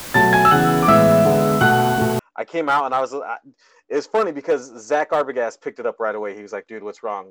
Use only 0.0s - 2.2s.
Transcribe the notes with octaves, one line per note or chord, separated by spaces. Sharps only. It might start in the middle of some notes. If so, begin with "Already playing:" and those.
B2 F#3 A3 A5 A6
G#5 G#6
E6
C#3 E3 B3 F#5 F#6
D6
A2 E3 G#3 B3 E5 E6
D3 G#3 B3
B2 A3 F#5 F#6
B2 A3